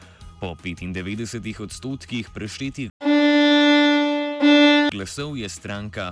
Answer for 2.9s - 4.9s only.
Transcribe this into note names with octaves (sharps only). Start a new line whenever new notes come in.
D4
D4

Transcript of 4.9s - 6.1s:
glasov je stranka